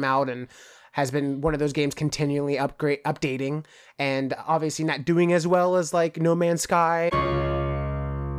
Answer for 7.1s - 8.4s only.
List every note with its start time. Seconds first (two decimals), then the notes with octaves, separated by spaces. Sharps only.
7.11 C#2 F4 C#5 C#6 C#7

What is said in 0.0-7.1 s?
out, and has been one of those games continually upgrade updating, and obviously not doing as well as like No Man's Sky